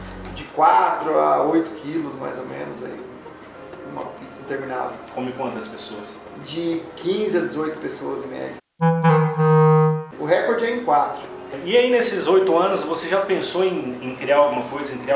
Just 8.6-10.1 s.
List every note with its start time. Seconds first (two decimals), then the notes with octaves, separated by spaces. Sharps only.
8.81 E3
9.04 E3
9.09 D#3
9.37 D#3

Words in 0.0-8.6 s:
de 4 a 8 quilos mais ou menos aí uma pizza interminável. Come quantas pessoas? De 15 a 18 pessoas em média.